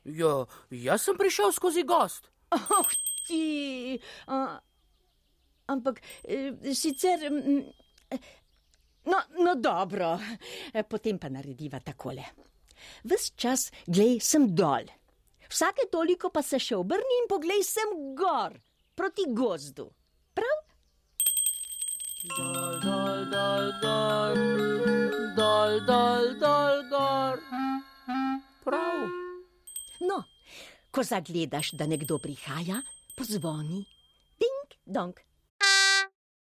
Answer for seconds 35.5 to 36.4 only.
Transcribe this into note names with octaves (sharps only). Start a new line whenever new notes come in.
G4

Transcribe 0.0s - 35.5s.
Ja, jaz sem prišel skozi gost. Oh, ti. Uh, ampak eh, sicer. Mm, no, no, dobro, potem pa narediva takole. Ves čas glej sem dol. Vsake toliko pa se še obrni in poglej sem gor, proti gozdu. Prav? Dol, dol, dol, gor, dol, dol, dol, gor. Prav. No, ko zagledaš, da nekdo prihaja, pozvoni. Ding, dong.